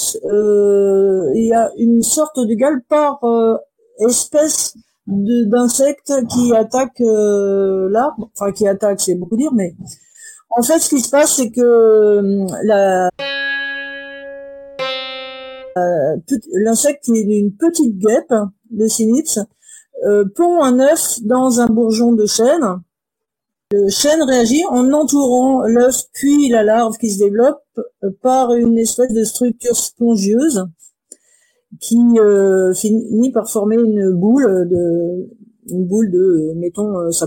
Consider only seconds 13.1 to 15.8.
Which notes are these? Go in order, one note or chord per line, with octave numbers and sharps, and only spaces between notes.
C#4
C4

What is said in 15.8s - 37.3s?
l'insecte qui est une petite guêpe, le cynips, pond un œuf dans un bourgeon de chêne le chêne réagit en entourant l'œuf puis la larve qui se développe euh, par une espèce de structure spongieuse qui euh, finit par former une boule de une boule de mettons euh, ça